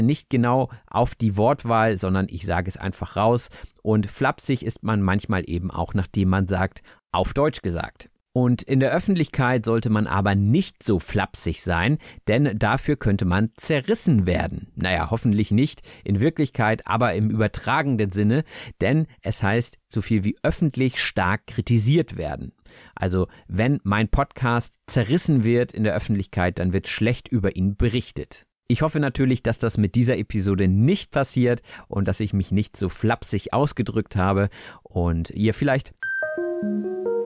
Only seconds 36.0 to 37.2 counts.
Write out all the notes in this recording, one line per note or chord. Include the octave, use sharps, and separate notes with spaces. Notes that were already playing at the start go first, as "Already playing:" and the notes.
G6
D#5
F4
G#3
F#4
A#4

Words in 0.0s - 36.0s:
nicht genau auf die Wortwahl, sondern ich sage es einfach raus. Und flapsig ist man manchmal eben auch, nachdem man sagt, auf Deutsch gesagt. Und in der Öffentlichkeit sollte man aber nicht so flapsig sein, denn dafür könnte man zerrissen werden. Naja, hoffentlich nicht in Wirklichkeit, aber im übertragenden Sinne, denn es heißt so viel wie öffentlich stark kritisiert werden. Also wenn mein Podcast zerrissen wird in der Öffentlichkeit, dann wird schlecht über ihn berichtet. Ich hoffe natürlich, dass das mit dieser Episode nicht passiert und dass ich mich nicht so flapsig ausgedrückt habe und ihr vielleicht